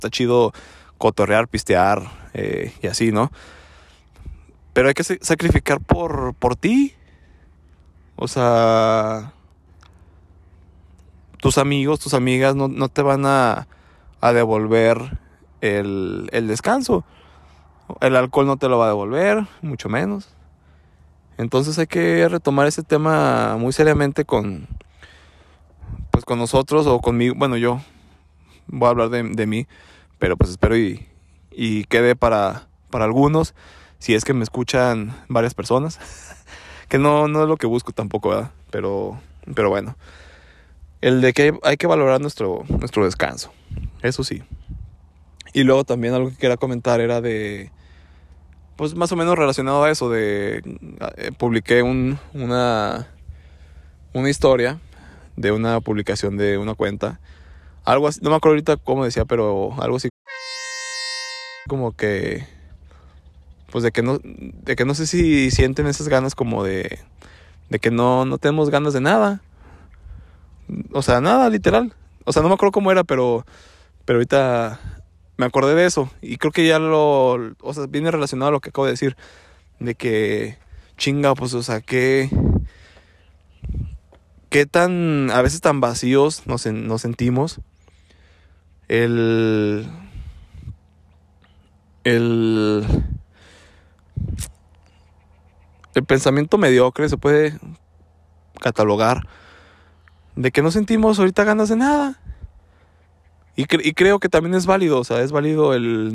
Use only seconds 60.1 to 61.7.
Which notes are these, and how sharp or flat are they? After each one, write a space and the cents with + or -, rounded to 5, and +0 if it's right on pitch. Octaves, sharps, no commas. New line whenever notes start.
C5 +0 A#5 +0